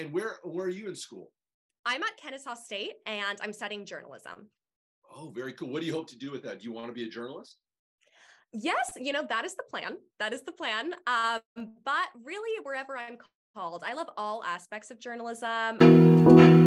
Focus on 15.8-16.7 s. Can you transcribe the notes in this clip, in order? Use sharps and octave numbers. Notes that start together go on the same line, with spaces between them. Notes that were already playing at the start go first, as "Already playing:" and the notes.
Already playing: E3 B3 F#4 A#4
E3 B3 F#4 B4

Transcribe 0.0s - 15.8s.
And where where are you in school? I'm at Kennesaw State and I'm studying journalism. Oh, very cool. What do you hope to do with that? Do you want to be a journalist? Yes, you know, that is the plan. That is the plan. Um, but really, wherever I'm called. I love all aspects of journalism.